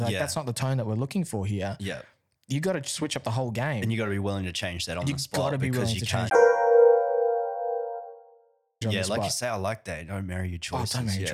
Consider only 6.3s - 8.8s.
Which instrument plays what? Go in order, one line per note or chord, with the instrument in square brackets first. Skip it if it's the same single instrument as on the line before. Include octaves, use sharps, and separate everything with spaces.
[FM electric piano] A#4 B4 C#5 F5 G5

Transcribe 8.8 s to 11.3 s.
change yeah, like you say, I like that. Don't marry your choices. don't marry your yeah.